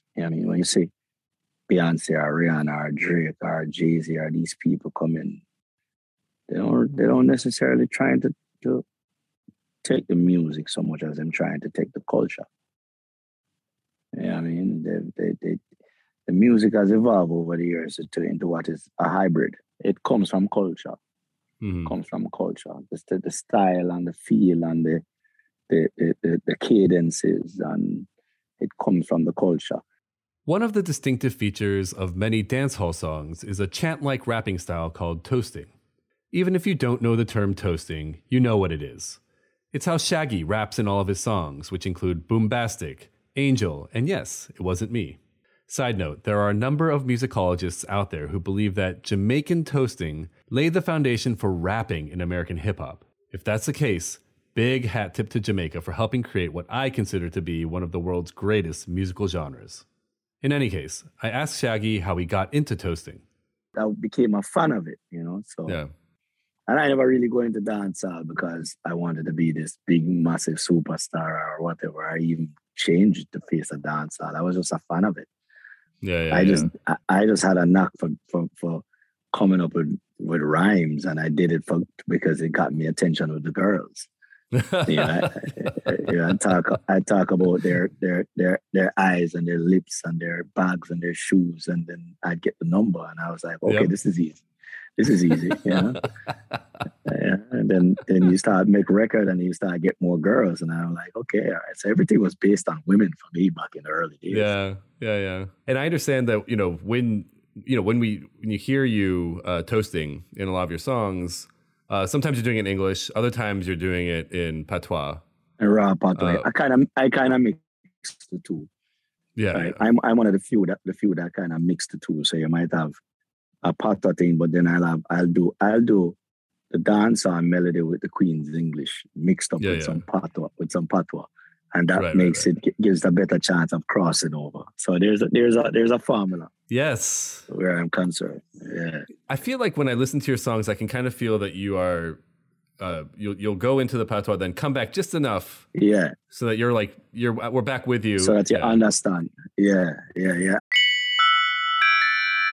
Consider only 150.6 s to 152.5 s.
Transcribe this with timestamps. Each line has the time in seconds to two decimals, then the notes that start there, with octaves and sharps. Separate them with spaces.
150.72 B6 C#7 F#7
151.19 E6 F#6
151.81 G6 G#6 D7
152.02 A6